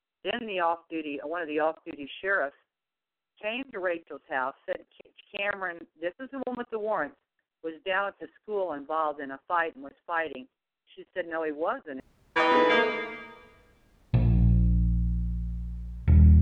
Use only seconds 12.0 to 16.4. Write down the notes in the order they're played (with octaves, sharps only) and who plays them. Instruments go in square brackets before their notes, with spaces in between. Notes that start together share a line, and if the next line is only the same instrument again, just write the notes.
[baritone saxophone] E3 [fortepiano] D#5 G5 A#5
[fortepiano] D#4 G#4 B4
[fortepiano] A3 D#5 [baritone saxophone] A#3
[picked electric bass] A#1
D#1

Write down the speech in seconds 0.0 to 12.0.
Then the off duty, one of the off duty sheriffs came to Rachel's house, said Cameron, this is the one with the warrants, was down at the school involved in a fight and was fighting. She said, No, he wasn't.